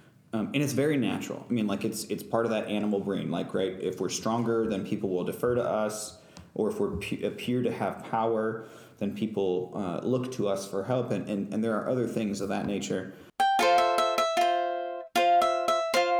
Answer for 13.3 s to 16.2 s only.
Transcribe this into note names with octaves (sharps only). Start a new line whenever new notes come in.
G5
F4 A4 C5 F5
E5
E5
E5
F4 C5
F4 C5 F5
E5
E5
F4 C5 F5